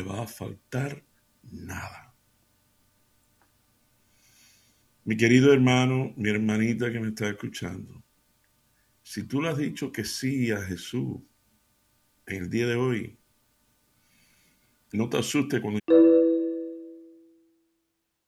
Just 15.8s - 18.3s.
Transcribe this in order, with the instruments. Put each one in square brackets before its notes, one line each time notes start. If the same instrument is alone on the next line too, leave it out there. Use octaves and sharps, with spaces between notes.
[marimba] E4 B4 D5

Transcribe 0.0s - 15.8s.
va a faltar nada. Mi querido hermano, mi hermanita que me está escuchando, si tú le has dicho que sí a Jesús en el día de hoy, no te asustes cuando